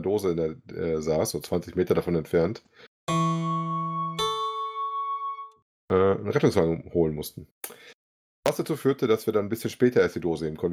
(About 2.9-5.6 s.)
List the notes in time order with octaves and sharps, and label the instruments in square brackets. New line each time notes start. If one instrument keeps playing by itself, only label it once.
[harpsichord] E3 [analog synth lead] C#6
[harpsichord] A4